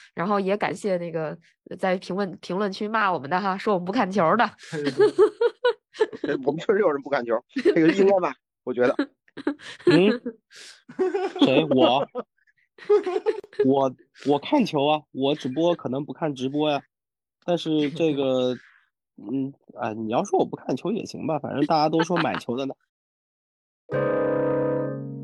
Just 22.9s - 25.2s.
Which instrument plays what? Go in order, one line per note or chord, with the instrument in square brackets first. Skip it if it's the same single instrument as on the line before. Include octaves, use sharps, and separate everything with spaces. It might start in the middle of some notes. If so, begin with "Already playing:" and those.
[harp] C#3 G#3 A#3 [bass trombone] D#4 [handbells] G#4 C5 D5 [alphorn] B4